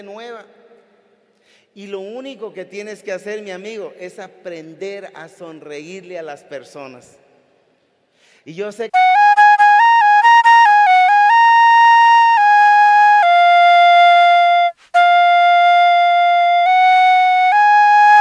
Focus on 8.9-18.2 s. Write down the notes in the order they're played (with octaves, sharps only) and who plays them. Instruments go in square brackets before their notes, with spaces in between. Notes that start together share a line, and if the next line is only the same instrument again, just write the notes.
[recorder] F#5
G#5
G#5
G#5
A#5
G#5
A#5
A#5
G#5
F#5
G#5
A#5
G#5
F5
F5
F#5
G#5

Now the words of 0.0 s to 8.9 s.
nueva. Y lo único que tienes que hacer, mi amigo, es aprender a sonreírle a las personas. Y yo sé